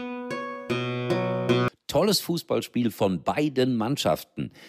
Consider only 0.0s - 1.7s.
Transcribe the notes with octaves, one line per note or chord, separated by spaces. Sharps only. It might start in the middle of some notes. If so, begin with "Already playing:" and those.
Already playing: B3
C#5
B2
F#3
B2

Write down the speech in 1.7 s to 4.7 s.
Tolles Fußballspiel von beiden Mannschaften.